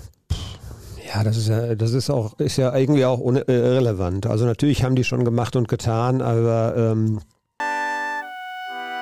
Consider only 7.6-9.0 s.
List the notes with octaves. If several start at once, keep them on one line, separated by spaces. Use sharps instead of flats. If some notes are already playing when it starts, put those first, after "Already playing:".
Already playing: B3 D4 G4 A5
F#5
B3 E4 G4